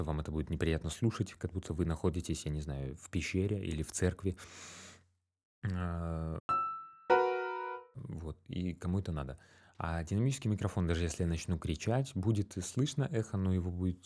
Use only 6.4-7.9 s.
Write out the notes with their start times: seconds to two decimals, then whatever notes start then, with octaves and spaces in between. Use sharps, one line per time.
6.49 E6
7.10 F#4 A#4 B4